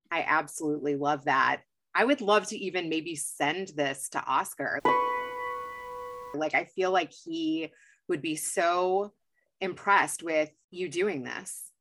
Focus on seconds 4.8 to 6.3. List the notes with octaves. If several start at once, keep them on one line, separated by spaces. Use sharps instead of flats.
B4 C#6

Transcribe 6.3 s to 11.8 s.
Like, I feel like he would be so impressed with you doing this.